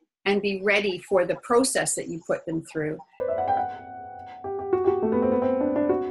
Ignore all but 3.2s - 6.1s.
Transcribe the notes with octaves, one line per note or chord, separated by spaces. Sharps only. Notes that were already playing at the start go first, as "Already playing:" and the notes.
Already playing: B4 C5 D5
E5
F#5
G5
F#5
G4
G4
F#4
G4
F#4
A3
B3
C4
B3
C4
D4
D4
F#4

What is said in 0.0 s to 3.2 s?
and be ready for the process that you put them through